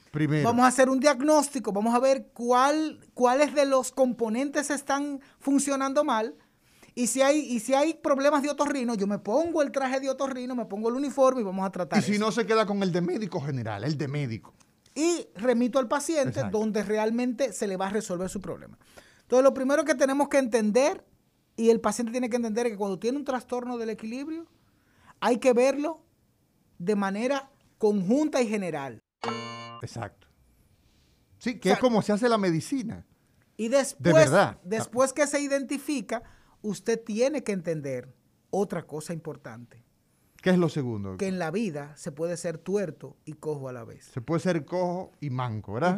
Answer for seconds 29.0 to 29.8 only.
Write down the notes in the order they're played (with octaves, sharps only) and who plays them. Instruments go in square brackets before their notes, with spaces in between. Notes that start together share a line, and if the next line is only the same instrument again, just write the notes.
[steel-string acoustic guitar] A#2 [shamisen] A3 A#3 [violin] D5 C#7 [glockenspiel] C6 D6 F7